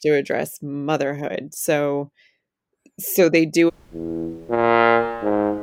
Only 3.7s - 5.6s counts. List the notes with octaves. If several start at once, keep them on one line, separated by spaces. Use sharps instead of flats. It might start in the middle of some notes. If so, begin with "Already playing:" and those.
E2
A#2
G#2